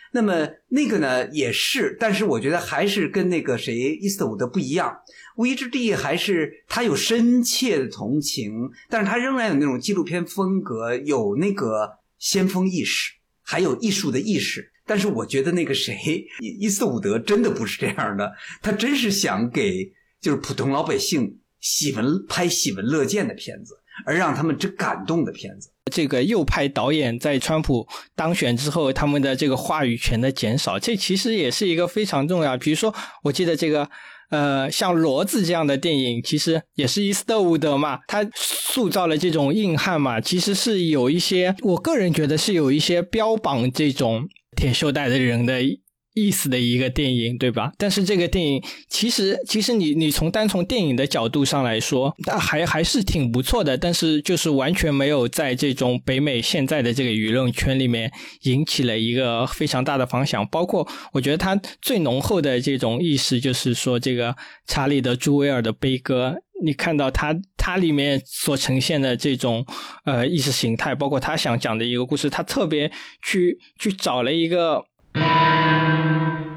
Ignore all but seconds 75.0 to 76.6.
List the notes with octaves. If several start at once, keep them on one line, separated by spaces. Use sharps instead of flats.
D#3 E4